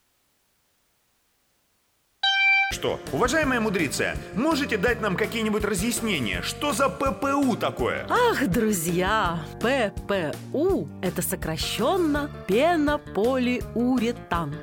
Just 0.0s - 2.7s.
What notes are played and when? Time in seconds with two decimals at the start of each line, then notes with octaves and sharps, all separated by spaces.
2.23 G5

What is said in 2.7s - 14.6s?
что? Уважаемая мудрица, можете дать нам какие-нибудь разъяснения? Что за ППУ такое? Ах, друзья, ППУ– это сокращенно пенополиуретан.